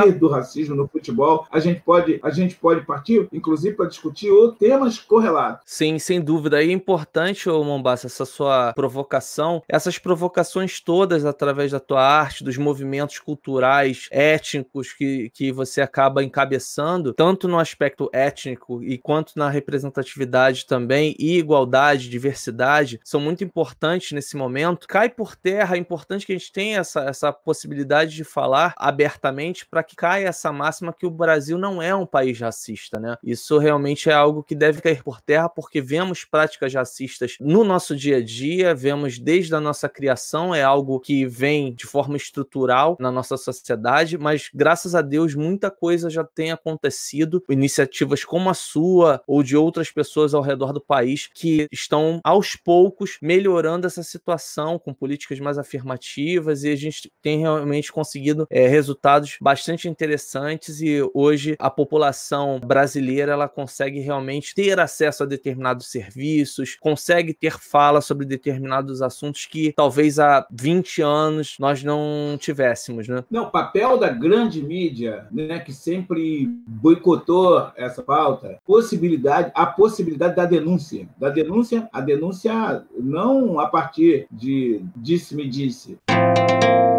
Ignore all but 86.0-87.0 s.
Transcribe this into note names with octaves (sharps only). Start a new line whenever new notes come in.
A2 F3 A3 C4
C4
C4
A#3